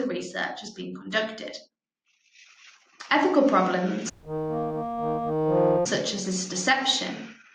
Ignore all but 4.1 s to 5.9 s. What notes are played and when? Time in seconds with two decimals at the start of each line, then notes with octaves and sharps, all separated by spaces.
4.25 D#3
4.49 A#3
4.73 A#3
4.98 D#3
5.21 D#3
5.46 F3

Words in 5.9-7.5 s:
such as this deception